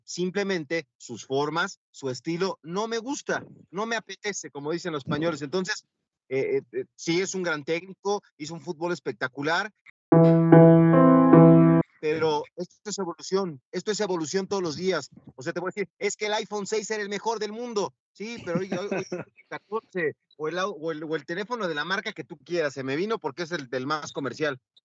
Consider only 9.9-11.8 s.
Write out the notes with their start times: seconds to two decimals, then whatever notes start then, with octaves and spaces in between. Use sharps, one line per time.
10.12 E3
10.52 E3
10.93 C4
11.33 E3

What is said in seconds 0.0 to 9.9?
Simplemente sus formas, su estilo, no me gusta, no me apetece, como dicen los españoles. Entonces, eh, eh, sí es un gran técnico, hizo un fútbol espectacular,